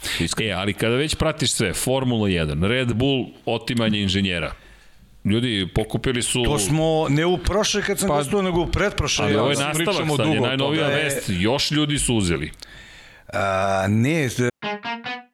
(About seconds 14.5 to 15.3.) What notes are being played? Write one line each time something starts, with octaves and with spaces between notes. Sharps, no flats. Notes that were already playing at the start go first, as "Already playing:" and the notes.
G#3
A#3
B3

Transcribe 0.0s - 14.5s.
Iskreno. E, ali kada već pratiš sve, Formula 1, Red Bull, otimanje inženjera, Ljudi, pokupili su... To smo ne u prošle kad sam pa, gostao, nego u pretprošle. Ali ovo je nastavak, sad dugo, je najnovija je... vest. Još ljudi su uzeli. A, ne, e,